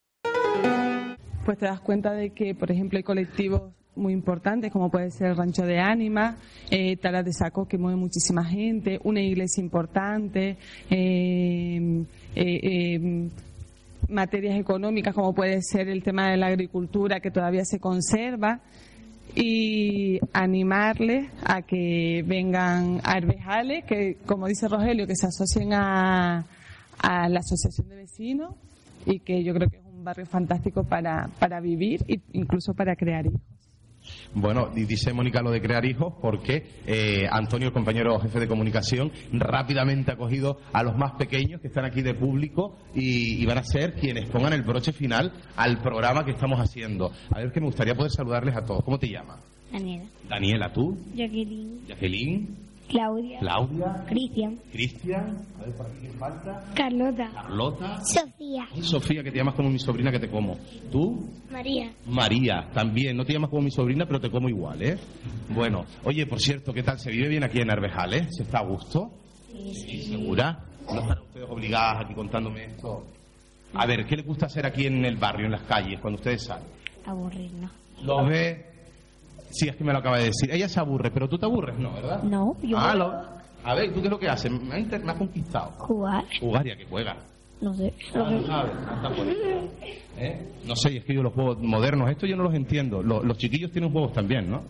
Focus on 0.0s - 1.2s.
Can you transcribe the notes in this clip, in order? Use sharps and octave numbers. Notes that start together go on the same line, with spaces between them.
A#4
B4
G#4
G3
B3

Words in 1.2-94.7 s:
pues te das cuenta de que, por ejemplo, hay colectivos muy importantes como puede ser el Rancho de Ánimas, eh, Talas de Saco que mueve muchísima gente, una iglesia importante, eh, eh, eh, materias económicas como puede ser el tema de la agricultura que todavía se conserva y animarles a que vengan a que como dice Rogelio, que se asocien a, a la asociación de vecinos y que yo creo que es un barrio fantástico para, para vivir e incluso para crear hijos. Bueno, dice Mónica lo de crear hijos porque eh, Antonio, el compañero jefe de comunicación, rápidamente ha cogido a los más pequeños que están aquí de público y, y van a ser quienes pongan el broche final al programa que estamos haciendo. A ver, que me gustaría poder saludarles a todos. ¿Cómo te llamas? Daniela, Daniela, ¿tú? Jacqueline, Jacqueline, Claudia, Claudia, Cristian, Cristian, a ver, aquí quién falta. Carlota, Carlota, Sofía, Sofía, que te llamas como mi sobrina que te como. ¿Tú? María. María, también. No te llamas como mi sobrina, pero te como igual, ¿eh? Bueno, oye, por cierto, ¿qué tal? ¿Se vive bien aquí en Arbejales? ¿Se está a gusto? Sí, ¿Segura? ¿No están ustedes obligadas aquí contándome esto? A ver, ¿qué les gusta hacer aquí en el barrio, en las calles, cuando ustedes salen? Aburrirnos. ¿Los ve? Sí, es que me lo acaba de decir. Ella se aburre, pero tú te aburres, ¿no? ¿Verdad? No, yo Ah, lo- A ver, ¿tú qué es lo que haces? Me has, inter- me has conquistado. jugar. Jugar, ¿y a qué juega? No sé. Ah, no sabes. ¿Eh? No sé, es que yo los juegos modernos, esto yo no los entiendo. Los, los chiquillos tienen juegos también, ¿no?